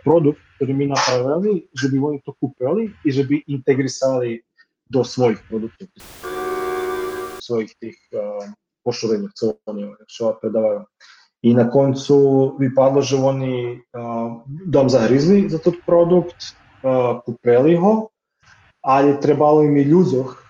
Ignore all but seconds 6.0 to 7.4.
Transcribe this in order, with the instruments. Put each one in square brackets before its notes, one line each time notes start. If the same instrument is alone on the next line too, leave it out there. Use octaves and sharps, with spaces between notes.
[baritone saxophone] D#2 [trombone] F#4 [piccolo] D6